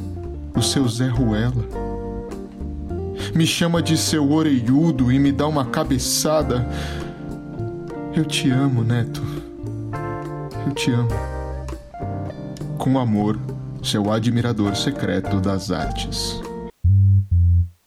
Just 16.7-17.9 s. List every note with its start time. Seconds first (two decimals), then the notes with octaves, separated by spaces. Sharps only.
16.84 F2
16.89 G2
17.31 F2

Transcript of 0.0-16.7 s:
o seu Zé Ruela. Me chama de seu oreiudo e me dá uma cabeçada. Eu te amo, neto. Eu te amo. Com amor seu admirador secreto das artes.